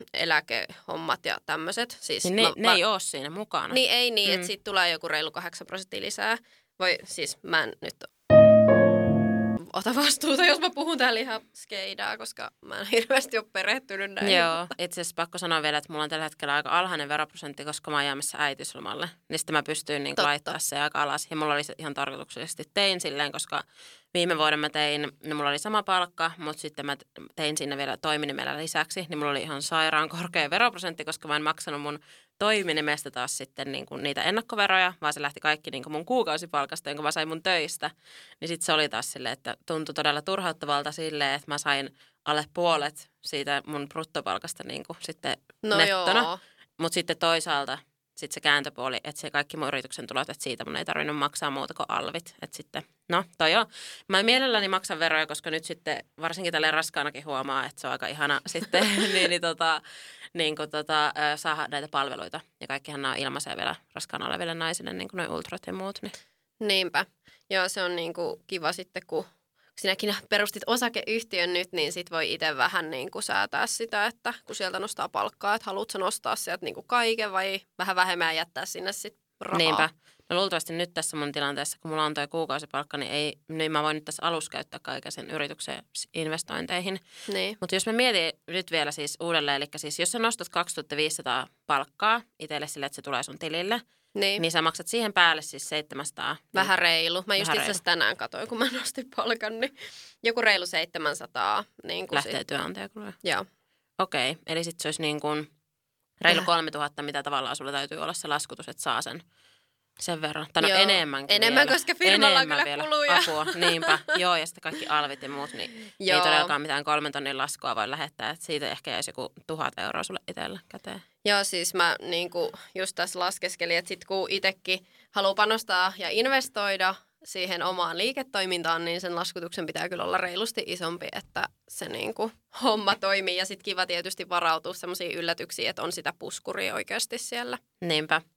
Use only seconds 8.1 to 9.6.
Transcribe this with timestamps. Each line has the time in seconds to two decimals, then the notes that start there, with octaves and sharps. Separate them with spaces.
8.30 A2 D#5
8.68 F3 A#3 C#5
9.07 A2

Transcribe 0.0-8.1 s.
eläkehommat ja tämmöiset. Siis niin ne, mä, ne ei ole siinä mukana. Niin ei niin, mm. että siitä tulee joku reilu 8 prosenttia lisää. Voi, siis mä en nyt